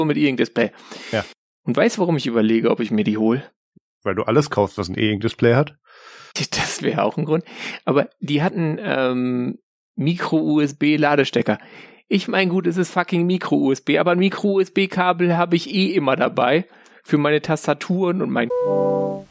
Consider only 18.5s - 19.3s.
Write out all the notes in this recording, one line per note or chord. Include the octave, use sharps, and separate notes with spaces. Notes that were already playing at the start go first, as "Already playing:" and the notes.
Already playing: B4
D3 G3 C4